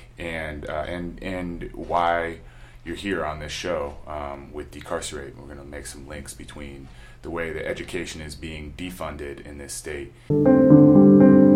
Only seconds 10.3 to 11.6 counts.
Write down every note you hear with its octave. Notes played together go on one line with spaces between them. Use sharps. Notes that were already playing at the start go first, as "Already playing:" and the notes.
Already playing: D3 G3 A4
C4
D3
G3
C4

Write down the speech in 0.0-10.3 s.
and uh, and and why you're here on this show um, with Decarcerate. We're going to make some links between the way that education is being defunded in this state